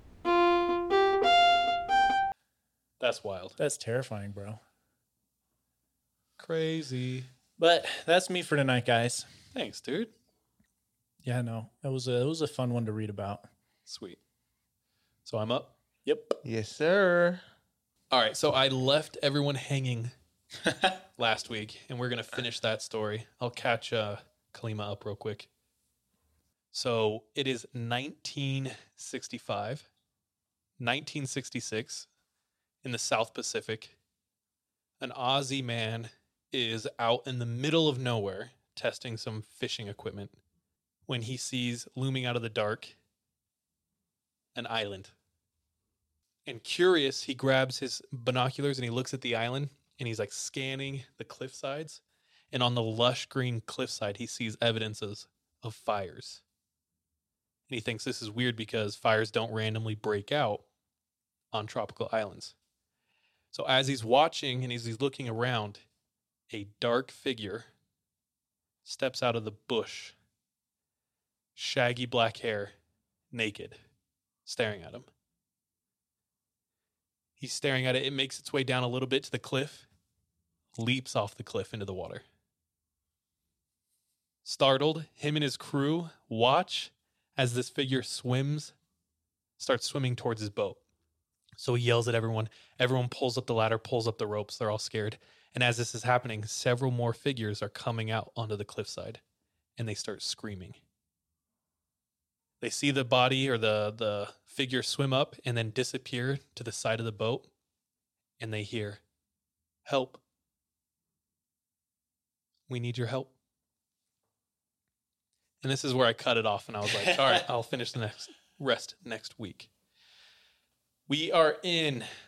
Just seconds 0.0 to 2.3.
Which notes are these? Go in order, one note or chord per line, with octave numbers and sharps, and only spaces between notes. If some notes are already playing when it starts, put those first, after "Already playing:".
F4
G4
F5
G5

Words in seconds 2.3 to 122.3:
That's wild. That's terrifying, bro. Crazy. But that's me for tonight, guys. Thanks, dude. Yeah, no, it was a it was a fun one to read about. Sweet. So I'm up. Yep. Yes, sir. All right. So I left everyone hanging last week, and we're gonna finish that story. I'll catch uh, Kalima up real quick. So it is 1965, 1966, in the South Pacific. An Aussie man is out in the middle of nowhere testing some fishing equipment when he sees looming out of the dark an island. And curious, he grabs his binoculars and he looks at the island and he's like scanning the cliff sides. And on the lush green cliffside, he sees evidences of fires. And he thinks this is weird because fires don't randomly break out on tropical islands. So as he's watching and as he's looking around, a dark figure steps out of the bush, shaggy black hair, naked, staring at him. He's staring at it. It makes its way down a little bit to the cliff, leaps off the cliff into the water. Startled, him and his crew watch as this figure swims, starts swimming towards his boat. So he yells at everyone. Everyone pulls up the ladder, pulls up the ropes. They're all scared. And as this is happening, several more figures are coming out onto the cliffside and they start screaming. They see the body or the, the figure swim up and then disappear to the side of the boat. And they hear, Help. We need your help. And this is where I cut it off and I was like, all right, I'll finish the next rest next week. We are in